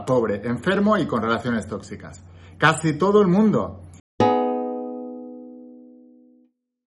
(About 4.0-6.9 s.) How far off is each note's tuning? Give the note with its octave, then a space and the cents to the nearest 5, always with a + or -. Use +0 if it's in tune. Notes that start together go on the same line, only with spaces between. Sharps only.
B3 +15 D#4 +0 G#4 +15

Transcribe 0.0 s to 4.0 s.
pobre, enfermo y con relaciones tóxicas. Casi todo el mundo.